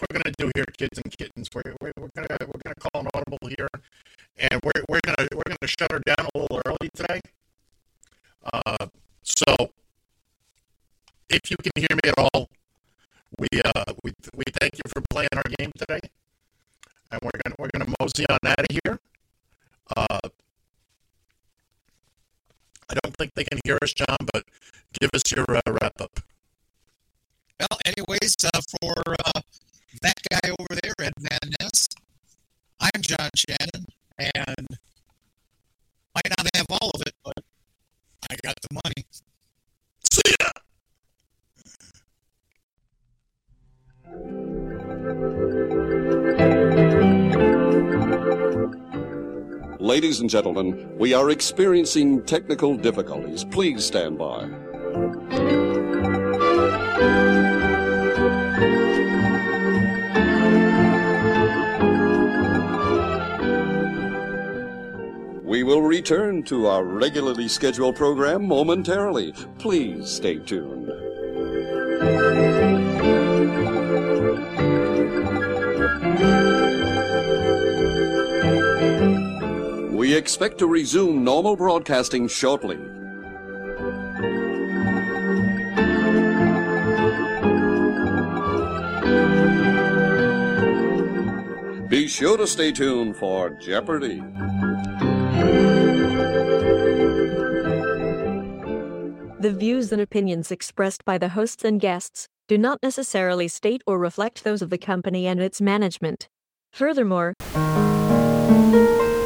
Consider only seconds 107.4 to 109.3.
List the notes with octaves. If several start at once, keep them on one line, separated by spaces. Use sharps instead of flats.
D#3
G#2
A#2
A3
A#4
C5